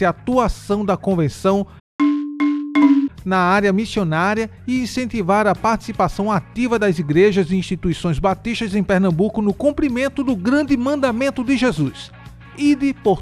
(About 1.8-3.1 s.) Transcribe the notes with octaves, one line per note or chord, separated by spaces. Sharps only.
D4
D4
D4
C#4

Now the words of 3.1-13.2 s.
na área missionária e incentivar a participação ativa das igrejas e instituições batistas em Pernambuco no cumprimento do grande mandamento de Jesus: Ide por